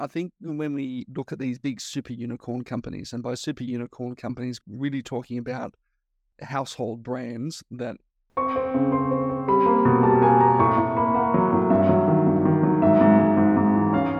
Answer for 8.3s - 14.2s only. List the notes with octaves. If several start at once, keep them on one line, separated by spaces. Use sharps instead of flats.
C4 C#6
C4
C#3
C4 C6
C4
C4
G3 B5
A#3
B2
G3 A5
A#3 G#5
A#3 A#5
A2 C#6
A2
A#3 B5
A#3 F#5
F#3
A2
G2 E5
F#3
D#3
G2
D#3
F#3
G#2 E5
G#2
G#2
G#2
G#2
E3
C#4 F5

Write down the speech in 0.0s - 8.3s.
I think when we look at these big super unicorn companies, and by super unicorn companies, really talking about household brands that